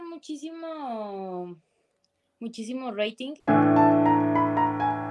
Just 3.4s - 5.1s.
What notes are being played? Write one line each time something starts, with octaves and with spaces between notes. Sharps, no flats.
A2 E3 A3 D4 G#5
A5
A#5
B5
A#5
G#5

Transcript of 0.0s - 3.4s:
muchísimo, muchísimo rating.